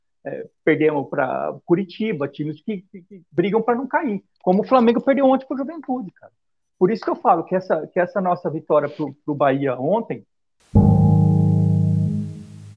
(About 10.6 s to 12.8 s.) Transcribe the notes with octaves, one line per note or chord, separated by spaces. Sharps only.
G#2 D#3 F#3 G#3